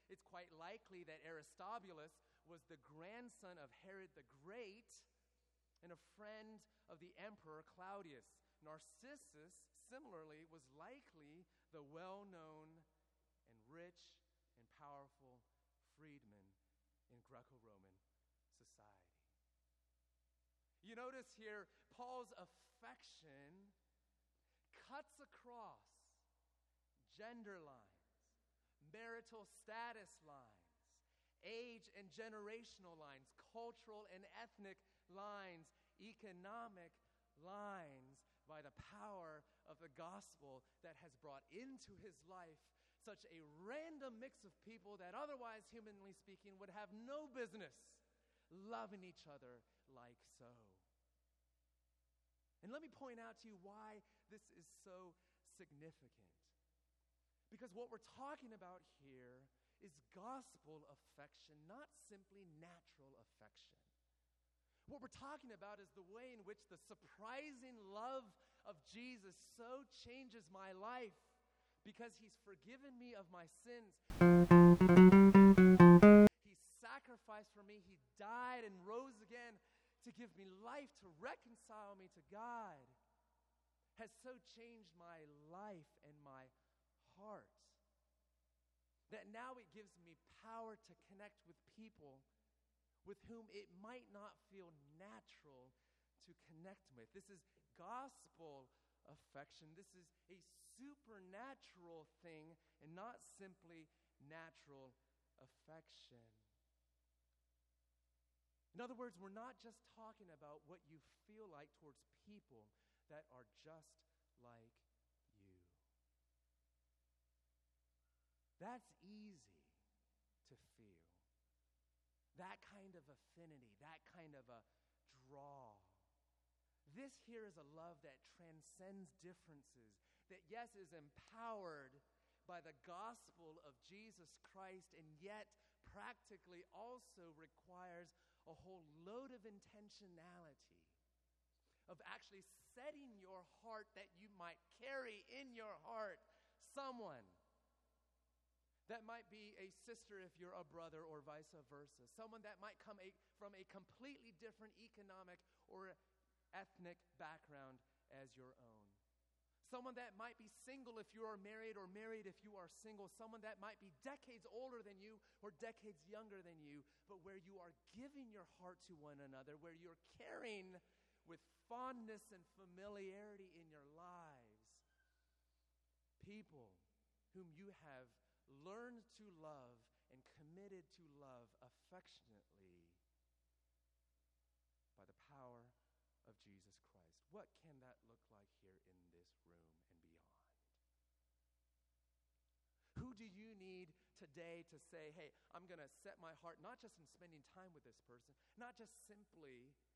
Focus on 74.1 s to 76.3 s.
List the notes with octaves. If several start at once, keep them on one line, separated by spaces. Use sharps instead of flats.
F3
F3
F#3
F3
F#3
G3
G3
F#3
F3
G#3